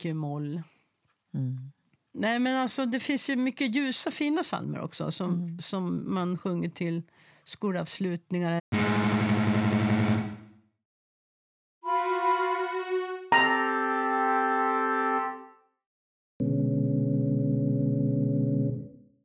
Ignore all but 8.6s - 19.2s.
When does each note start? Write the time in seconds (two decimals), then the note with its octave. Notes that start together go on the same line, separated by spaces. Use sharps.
8.73 A2 G#3
11.84 F4 F#4 B5
13.32 C4 G4 A4 A#5
16.40 B2 D3 G#3 B3 C#4